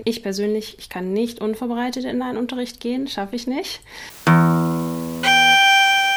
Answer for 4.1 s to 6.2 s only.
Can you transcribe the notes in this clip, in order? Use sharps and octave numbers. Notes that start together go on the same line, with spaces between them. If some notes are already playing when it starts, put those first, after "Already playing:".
E2
G5